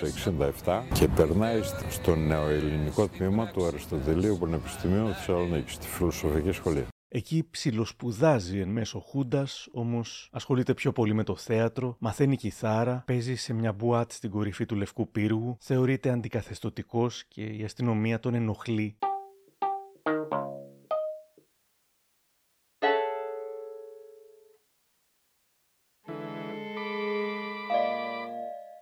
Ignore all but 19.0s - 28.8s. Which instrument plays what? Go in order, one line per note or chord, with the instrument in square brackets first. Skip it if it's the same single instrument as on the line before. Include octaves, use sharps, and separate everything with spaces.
[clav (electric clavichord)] G4
G4
D#3
C#2
D#5
[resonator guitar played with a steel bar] G#4 A4 C#5 E5 F#5 A5
[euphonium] D3 [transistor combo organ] E3 [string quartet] G#3 A4
[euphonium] G#4 [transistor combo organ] B5 D6
[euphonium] A#2 [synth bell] D5 D#5 F5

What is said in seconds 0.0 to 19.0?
1967 και περνάει στο νεοελληνικό τμήμα του Αριστοτελείου Πανεπιστημίου Θεσσαλονίκης, στη Φιλοσοφική Σχολή. Εκεί ψιλοσπουδάζει εν μέσω Χούντας, όμως ασχολείται πιο πολύ με το θέατρο, μαθαίνει κιθάρα, παίζει σε μια μπουάτ στην κορυφή του Λευκού Πύργου, θεωρείται αντικαθεστωτικός και η αστυνομία τον ενοχλεί